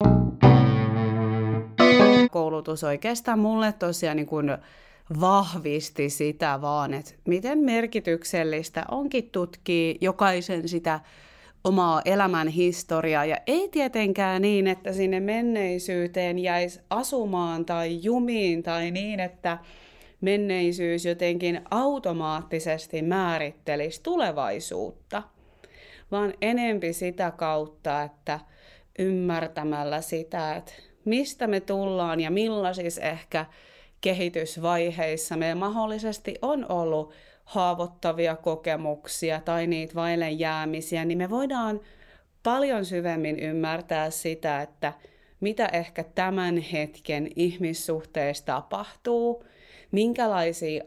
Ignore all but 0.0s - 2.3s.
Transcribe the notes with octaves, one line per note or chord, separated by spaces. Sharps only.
B1 G#3
C2 A2 G3 B3
B3 F4 D5 E5
G#3 G4 C#5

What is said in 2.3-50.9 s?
koulutus oikeastaan mulle tosiaan niin kuin vahvisti sitä vaan, että miten merkityksellistä onkin tutkia jokaisen sitä omaa elämän historiaa. Ja ei tietenkään niin, että sinne menneisyyteen jäisi asumaan tai jumiin tai niin, että menneisyys jotenkin automaattisesti määrittelisi tulevaisuutta, vaan enempi sitä kautta, että ymmärtämällä sitä, että mistä me tullaan ja millaisissa ehkä kehitysvaiheissa me mahdollisesti on ollut haavoittavia kokemuksia tai niitä vaille jäämisiä, niin me voidaan paljon syvemmin ymmärtää sitä, että mitä ehkä tämän hetken ihmissuhteissa tapahtuu, minkälaisia